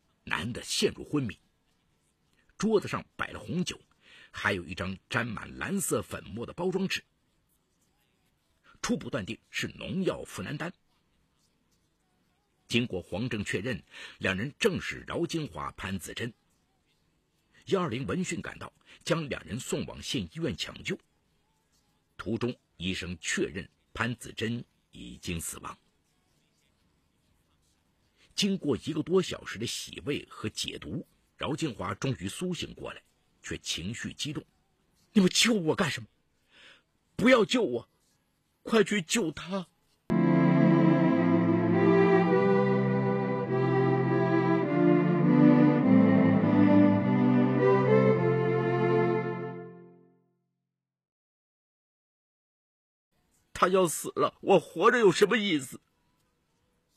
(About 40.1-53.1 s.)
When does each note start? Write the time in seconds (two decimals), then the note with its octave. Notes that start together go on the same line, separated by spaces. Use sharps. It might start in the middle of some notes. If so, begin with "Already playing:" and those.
Already playing: D3 F3 A3 C4 E4
41.15 A2 F3 A3
41.73 E4 G4
42.32 C3 E3 G3 G4 B4
42.90 G4 B4
43.49 C3 F3 A3 E4 G4
44.08 E4 G4
44.67 D3 F3 A3 D4 F4
45.26 B3 D4
45.84 A2 E3 G3 A3 C4
46.43 B3 D4
47.02 C3 G3 B3 D4
47.61 G4 B4
47.90 A4 C5
48.20 C3 F3 A3 F4 A4